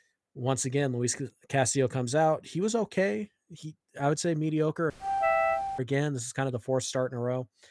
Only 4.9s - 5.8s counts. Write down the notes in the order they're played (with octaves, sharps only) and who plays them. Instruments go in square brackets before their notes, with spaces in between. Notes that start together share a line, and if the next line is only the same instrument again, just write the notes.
[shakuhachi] G5
[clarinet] E5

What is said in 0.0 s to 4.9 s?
once again, Luis Castillo comes out. He was okay. He, I would say, mediocre.